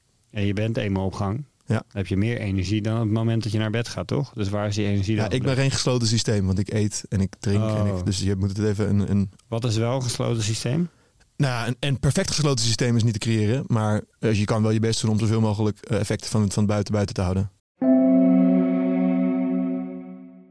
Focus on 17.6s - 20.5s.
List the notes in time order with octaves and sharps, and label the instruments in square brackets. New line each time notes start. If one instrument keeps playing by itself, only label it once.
[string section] F#3 [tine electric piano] C4 E5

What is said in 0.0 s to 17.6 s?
en je bent eenmaal op gang, Ja. dan heb je meer energie dan op het moment dat je naar bed gaat, toch? Dus waar is die energie ja, dan? ik ben geen gesloten systeem, want ik eet en ik drink. En Oh. ik, dus je moet het even een, een Wat is wel een gesloten systeem? Nou, ja, een, een perfect gesloten systeem is niet te creëren. Maar eh, je kan wel je best doen om zoveel mogelijk eh, effecten van, van buiten buiten te houden.